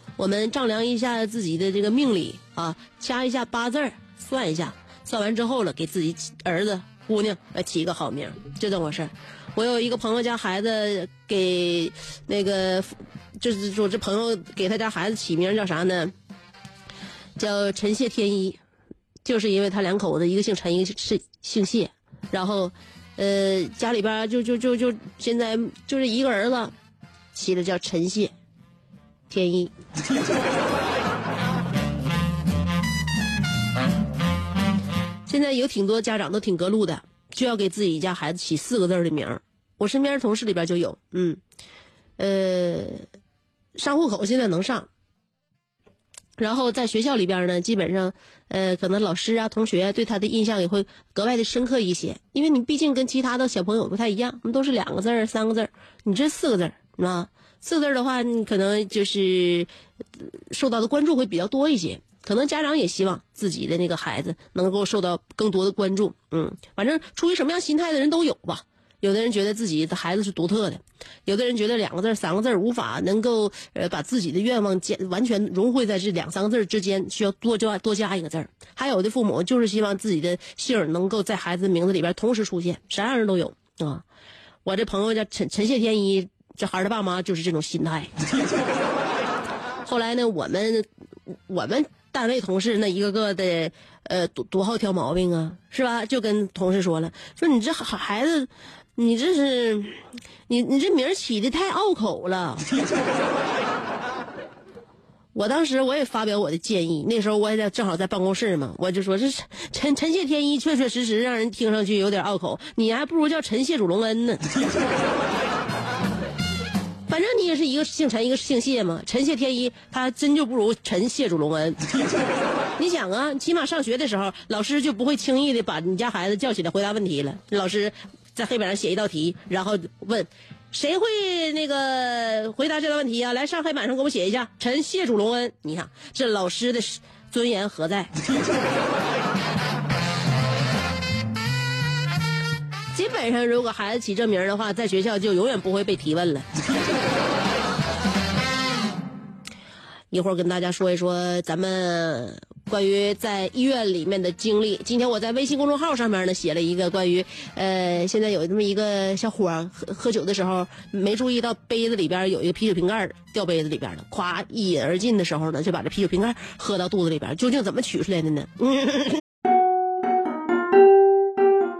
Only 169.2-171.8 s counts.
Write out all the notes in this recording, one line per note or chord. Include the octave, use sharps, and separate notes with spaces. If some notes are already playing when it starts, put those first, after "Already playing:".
F#4
F#4
D#4
F4
G4
G4
F4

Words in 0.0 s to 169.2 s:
我们丈量一下自己的这个命理啊，掐一下八字儿，算一下，算完之后了，给自己儿子、姑娘来起一个好名，就这么回事儿。我有一个朋友家孩子给那个，就是说这朋友给他家孩子起名叫啥呢？叫陈谢天一，就是因为他两口子一个姓陈，一个是姓谢，然后。呃，家里边就就就就现在就是一个儿子，起的叫陈谢天一。现在有挺多家长都挺隔路的，就要给自己家孩子起四个字的名儿。我身边同事里边就有，嗯，呃，上户口现在能上。然后在学校里边呢，基本上，呃，可能老师啊、同学啊对他的印象也会格外的深刻一些，因为你毕竟跟其他的小朋友不太一样，我们都是两个字儿、三个字儿，你这四个字儿，啊，四个字儿的话，你可能就是受到的关注会比较多一些。可能家长也希望自己的那个孩子能够受到更多的关注，嗯，反正出于什么样心态的人都有吧。有的人觉得自己的孩子是独特的，有的人觉得两个字、三个字无法能够呃把自己的愿望加完全融汇在这两三个字之间，需要多加多加一个字儿还有的父母就是希望自己的姓儿能够在孩子名字里边同时出现，啥样人都有啊。我这朋友叫陈陈谢天一，这孩儿他爸妈就是这种心态。后来呢，我们我们单位同事那一个个的呃多多好挑毛病啊，是吧？就跟同事说了，说你这孩孩子。你这是，你你这名起的太拗口了。我当时我也发表我的建议，那时候我也在正好在办公室嘛，我就说这陈陈谢天一确确实实让人听上去有点拗口，你还不如叫陈谢主隆恩呢。反正你也是一个姓陈一个姓谢嘛，陈谢天一他真就不如陈谢主隆恩。你想啊，起码上学的时候，老师就不会轻易的把你家孩子叫起来回答问题了，老师。在黑板上写一道题，然后问，谁会那个回答这道问题啊？来上黑板上给我写一下。臣谢主隆恩。你看这老师的尊严何在？基本上，如果孩子起这名的话，在学校就永远不会被提问了。一会儿跟大家说一说咱们关于在医院里面的经历。今天我在微信公众号上面呢写了一个关于，呃，现在有这么一个小伙儿喝喝酒的时候没注意到杯子里边有一个啤酒瓶盖掉杯子里边了，咵一饮而尽的时候呢，就把这啤酒瓶盖喝到肚子里边，究竟怎么取出来的呢？